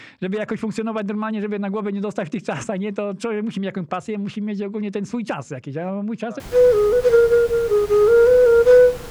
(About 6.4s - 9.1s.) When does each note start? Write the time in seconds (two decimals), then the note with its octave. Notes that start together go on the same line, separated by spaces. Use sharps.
6.53 B4
6.73 G#4
6.92 B4
7.03 B4
7.11 A#4
7.30 A#4
7.50 A#4
7.69 G#4
7.89 G#4
8.08 A#4
8.27 B4
8.46 A#4
8.65 B4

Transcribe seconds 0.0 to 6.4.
żeby jakoś funkcjonować normalnie, żeby na głowę nie dostać w tych czasach, nie, to człowiek musi mieć jakąś pasję, musi mieć ogólnie ten swój czas jakiś, a mój czas to